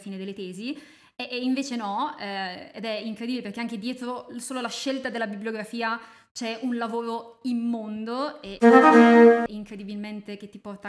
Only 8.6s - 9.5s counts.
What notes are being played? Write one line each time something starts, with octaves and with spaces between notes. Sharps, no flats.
A#3
C4
D#4
A#3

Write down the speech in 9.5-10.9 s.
incredibilmente che ti porta